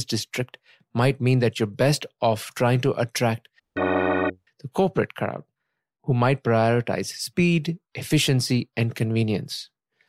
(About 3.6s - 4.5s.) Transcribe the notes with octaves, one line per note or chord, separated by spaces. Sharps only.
F#2 D4 F#4 D#5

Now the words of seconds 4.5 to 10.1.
the corporate crowd who might prioritize speed, efficiency, and convenience.